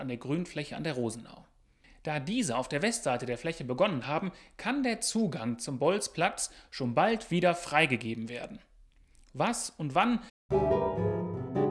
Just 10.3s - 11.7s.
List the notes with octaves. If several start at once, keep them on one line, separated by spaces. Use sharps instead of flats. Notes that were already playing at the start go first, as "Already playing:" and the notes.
D2 G3 G4 D#5 E5 G#5
G4 A#4 B4
G#2 F3 G#4
C3 B3
C#3 G#3 D4 F#4 G4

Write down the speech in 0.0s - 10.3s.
an der Grünfläche an der Rosenau. Da diese auf der Westseite der Fläche begonnen haben, kann der Zugang zum Bolzplatz schon bald wieder freigegeben werden. Was und wann